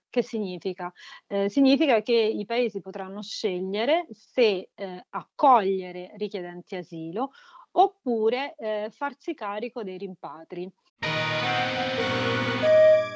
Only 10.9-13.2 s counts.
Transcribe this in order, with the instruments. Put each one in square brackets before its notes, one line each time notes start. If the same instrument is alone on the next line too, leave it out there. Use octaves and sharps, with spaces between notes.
[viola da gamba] A#2 D#3 [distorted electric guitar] A#4 B4 [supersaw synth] D#5
[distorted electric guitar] B3 C4 [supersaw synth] F#5
[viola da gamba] G2 A#2 [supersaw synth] A#4 C#6 F#6
[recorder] D#5 [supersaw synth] D6 G#6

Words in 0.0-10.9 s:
Che significa? Eh, significa che i paesi potranno scegliere se eh, accogliere richiedenti asilo oppure eh, farsi carico dei rimpatri.